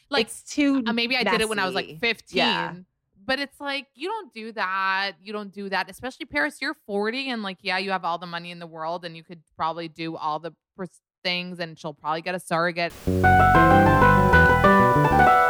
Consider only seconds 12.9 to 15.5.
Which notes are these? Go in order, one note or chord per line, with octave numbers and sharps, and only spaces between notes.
F#2
F#1 F#5
F#1 E5
E3 C5
G2 G5
G1 A5
G1 B4
F#3
E2 B4
E1 B4
G3 D5
B2
D3
A5
D2 G5
F#5
E5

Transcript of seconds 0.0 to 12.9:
Like it's too uh, maybe I did it when I was like 15. Yeah. But it's like you don't do that. You don't do that, especially Paris. You're 40 and like yeah, you have all the money in the world and you could probably do all the things and she'll probably get a surrogate.